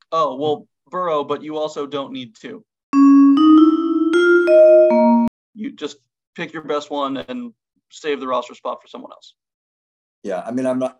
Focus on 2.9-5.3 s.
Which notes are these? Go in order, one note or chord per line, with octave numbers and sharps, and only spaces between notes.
C#4
D#4
E4
F4
D#5
A#3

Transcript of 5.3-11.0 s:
You just pick your best one and save the roster spot for someone else. Yeah, I mean, I'm not.